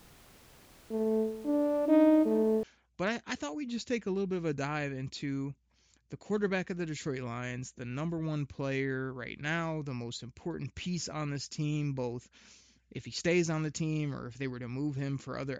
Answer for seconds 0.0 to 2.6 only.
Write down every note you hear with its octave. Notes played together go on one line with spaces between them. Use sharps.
A3
D4
D#4
A3